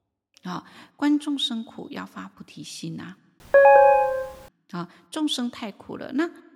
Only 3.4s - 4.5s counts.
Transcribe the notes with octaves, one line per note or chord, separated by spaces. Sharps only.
C#5
G#5
C5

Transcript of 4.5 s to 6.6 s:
啊，众生太苦了，那